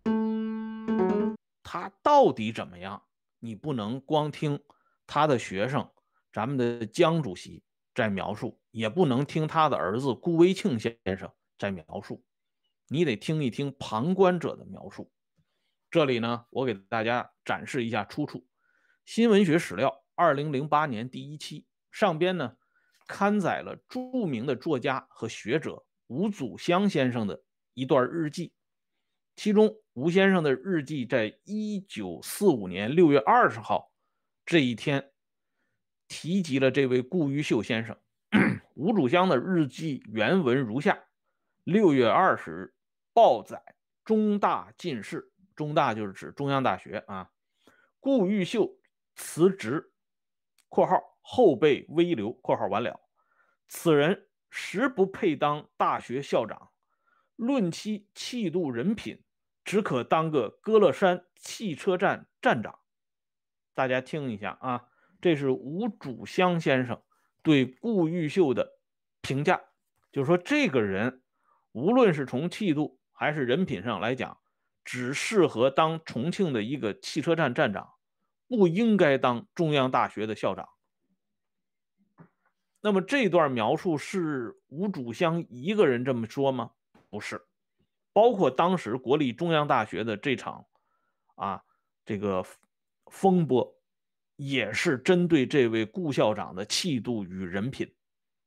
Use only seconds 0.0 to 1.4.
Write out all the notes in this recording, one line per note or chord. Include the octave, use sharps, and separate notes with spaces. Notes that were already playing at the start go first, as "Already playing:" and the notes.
A3
A3
F#3
G#3
A3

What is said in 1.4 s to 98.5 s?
他到底怎么样？你不能光听他的学生，咱们的江主席。在描述，也不能听他的儿子顾威庆先生在描述，你得听一听旁观者的描述。这里呢，我给大家展示一下出处：《新文学史料》二零零八年第一期上边呢，刊载了著名的作家和学者吴祖湘先生的一段日记。其中，吴先生的日记在一九四五年六月二十号这一天。提及了这位顾毓秀先生，吴祖湘的日记原文如下：六月二十日，报载中大进士，中大就是指中央大学啊。顾毓秀辞职（括号后被微留）（括号完了）。此人实不配当大学校长，论其气度人品，只可当个歌乐山汽车站站长。大家听一下啊。这是吴祖湘先生对顾毓秀的评价，就是说这个人无论是从气度还是人品上来讲，只适合当重庆的一个汽车站站长，不应该当中央大学的校长。那么这段描述是吴祖湘一个人这么说吗？不是，包括当时国立中央大学的这场啊这个风波。也是针对这位顾校长的气度与人品，